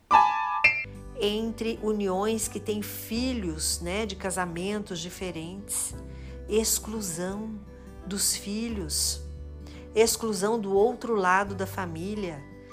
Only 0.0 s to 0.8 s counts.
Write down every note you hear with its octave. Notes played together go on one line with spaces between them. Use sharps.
G#5 A5 B5 D6
C7 D7 E7